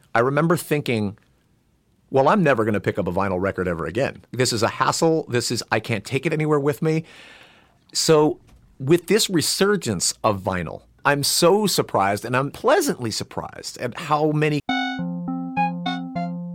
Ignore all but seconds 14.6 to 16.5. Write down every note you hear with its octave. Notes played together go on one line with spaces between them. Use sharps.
C4 F#5
F3
C4
F3 G#5
C4 F#5
F3 F5